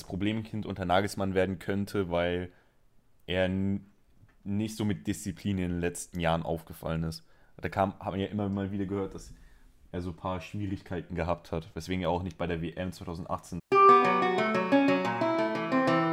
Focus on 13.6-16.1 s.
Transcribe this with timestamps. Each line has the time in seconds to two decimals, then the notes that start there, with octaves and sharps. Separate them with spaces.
13.72 G4
13.89 B3
14.04 F#3
14.22 F#4
14.38 A3
14.54 F#3
14.72 C#4
14.88 F#3
15.05 A#2
15.21 E4
15.38 A3
15.55 E3
15.72 C4
15.87 E3